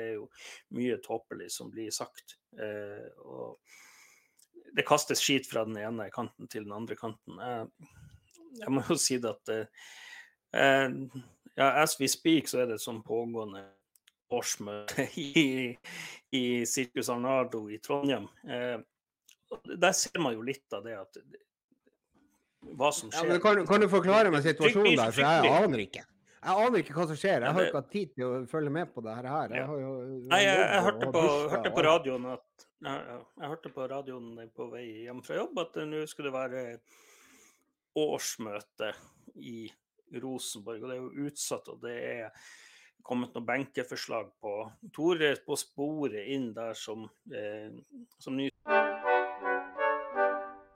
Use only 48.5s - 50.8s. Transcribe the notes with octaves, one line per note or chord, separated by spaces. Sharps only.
A3 D4 G4
D4 F#4 B4
G3 C#4 F#4 B4
D4 A4 C#5
B3 D4 G4 D5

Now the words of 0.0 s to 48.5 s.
er jo mye tåpelig som blir sagt. Eh, og det kastes skit fra den ene kanten til den andre kanten. Jeg, jeg må jo si det at eh, ja, as we speak så er det et sånn pågående årsmøte i, i Circus Arnardo i Trondheim. Eh, der ser man jo litt av det at hva som skjer. Ja, kan, kan, du forklare meg situasjonen der, for jeg aner ikke. Jeg aner ikke hva som skjer. Jeg har ikke hatt tid til å følge med på det her. Jeg, jo, Nei, jeg, jeg, jeg hørte, på, hørte, på, radioen at jeg, jeg hørte på radioen på vei hjem fra jobb at nå skulle det være årsmøte i Rosenborg. Og det er jo utsatt, og det er kommet noen benkeforslag på Tore på sporet inn der som, eh, som ny